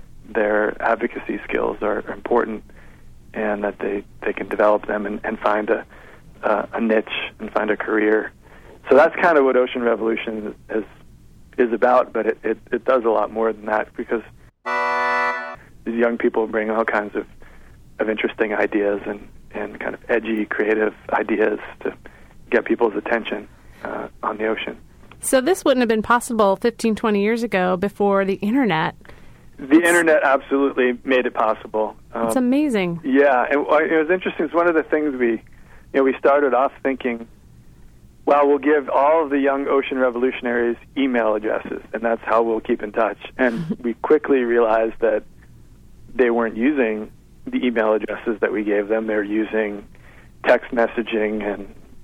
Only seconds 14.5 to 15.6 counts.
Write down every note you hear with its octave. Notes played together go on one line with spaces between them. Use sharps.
B3 F#4 D5 E5 A5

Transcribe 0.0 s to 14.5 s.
their advocacy skills are, are important, and that they they can develop them and, and find a uh, a niche and find a career. So that's kind of what Ocean Revolution is is about, but it, it, it does a lot more than that because